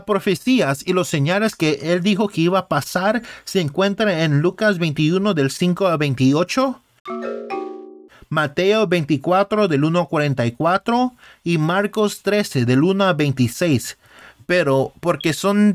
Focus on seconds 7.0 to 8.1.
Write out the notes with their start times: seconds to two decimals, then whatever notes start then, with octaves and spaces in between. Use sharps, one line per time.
7.05 A#3 F#4 D6
7.22 G#4 A#4 C5 C#5 D#5
7.50 D#4 F#4 G4 G5